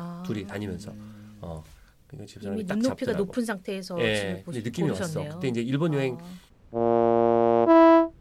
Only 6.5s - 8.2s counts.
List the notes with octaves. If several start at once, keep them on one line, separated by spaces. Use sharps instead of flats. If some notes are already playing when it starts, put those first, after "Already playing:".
A#2
E4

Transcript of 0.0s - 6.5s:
아. 둘이 다니면서. 어. 그러니까 집 이미 사람이 딱 눈높이가 잡더라고. 높은 상태에서 예, 집을 근데 보시- 느낌이 왔어. 고르셨네요. 그때 이제 일본 여행 아.